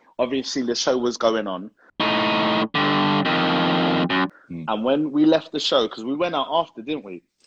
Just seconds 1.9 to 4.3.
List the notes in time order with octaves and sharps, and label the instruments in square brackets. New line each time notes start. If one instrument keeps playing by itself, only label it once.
[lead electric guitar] A2 D#4
G2 D3
F2 D#3
F#2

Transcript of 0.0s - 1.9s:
Obviously, the show was going on,